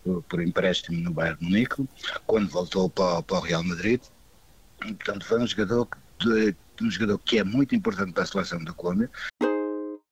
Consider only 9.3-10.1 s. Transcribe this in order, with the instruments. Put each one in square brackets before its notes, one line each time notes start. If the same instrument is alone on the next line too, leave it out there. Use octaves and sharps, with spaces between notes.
[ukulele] D#4 G#4 C5